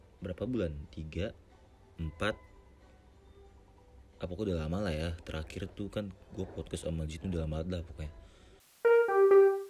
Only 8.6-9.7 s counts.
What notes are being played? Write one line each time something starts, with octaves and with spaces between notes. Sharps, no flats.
A#4
G4
G4